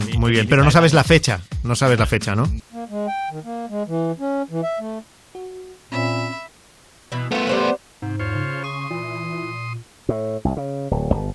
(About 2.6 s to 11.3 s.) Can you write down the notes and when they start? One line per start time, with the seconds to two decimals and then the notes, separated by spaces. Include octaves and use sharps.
2.73 A#3
2.89 G#3
3.07 G5
3.30 D#3
3.45 A#3
3.69 G#3
3.87 E3
4.19 C#4
4.50 E3
4.63 E5
4.79 A3
5.35 F#4
5.92 A#2 C4 C#4 E5 B5
7.12 B2 E3
7.31 A3 B3 F4 F#4
7.47 G3 C5 F#5
8.02 G#2 C3
8.19 E2 F4 C5 C#5
8.35 C#3
8.64 C6 C#6 D#6
8.90 A#2 E3
10.09 A2
10.45 C2
10.57 C#3
10.91 D1
11.14 G1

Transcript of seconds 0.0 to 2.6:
mi- muy en bien. Pero no sabes la fecha. No sabes la fecha, ¿no?